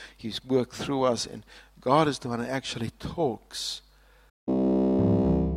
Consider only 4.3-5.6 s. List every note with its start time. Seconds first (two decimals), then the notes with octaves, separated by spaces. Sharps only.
4.48 C2
4.99 G#2 F3
5.24 C#2 E3